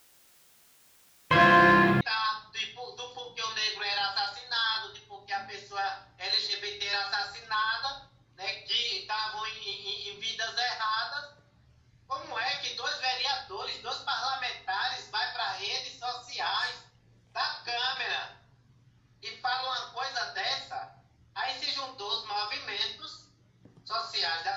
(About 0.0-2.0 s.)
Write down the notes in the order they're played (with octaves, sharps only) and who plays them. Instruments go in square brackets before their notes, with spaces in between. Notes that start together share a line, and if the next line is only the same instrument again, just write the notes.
[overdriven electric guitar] C2 E3 [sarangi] F4 [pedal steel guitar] C5 [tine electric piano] C6 G#6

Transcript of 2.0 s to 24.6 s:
dado, de, do porque o negro era assassinado, de porque a pessoa LGBT era assassinada, né, que estavam em, em, em vidas erradas. Como é que dois vereadores, dois parlamentares vai para redes sociais da Câmara e falam uma coisa dessa? Aí se juntou os movimentos sociais da